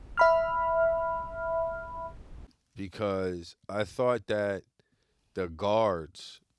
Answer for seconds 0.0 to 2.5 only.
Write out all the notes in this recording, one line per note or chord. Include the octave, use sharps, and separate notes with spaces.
E5 B5 F6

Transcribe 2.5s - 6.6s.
because I thought that the guards